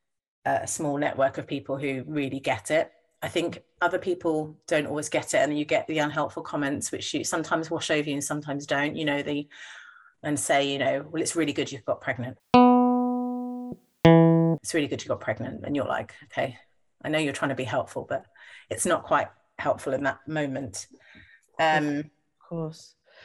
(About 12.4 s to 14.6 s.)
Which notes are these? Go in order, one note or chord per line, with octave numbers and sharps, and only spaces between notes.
B3
E3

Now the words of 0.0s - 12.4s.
uh, small network of people who really get it. I think other people don't always get it, and you get the unhelpful comments, which you sometimes wash over you and sometimes don't. You know the and say, you know, well, it's really good you've got pregnant.